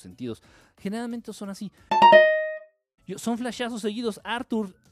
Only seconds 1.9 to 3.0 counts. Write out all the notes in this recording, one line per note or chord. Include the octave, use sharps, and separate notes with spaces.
A5
A#5
D#5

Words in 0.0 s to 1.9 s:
sentidos. Generalmente son así.